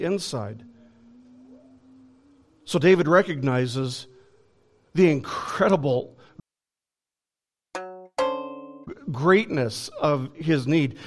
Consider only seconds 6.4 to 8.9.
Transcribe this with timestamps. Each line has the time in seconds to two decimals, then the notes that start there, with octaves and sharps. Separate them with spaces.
7.75 F#3
8.18 D3 C#4 C5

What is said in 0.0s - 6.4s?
inside. So David recognizes the incredible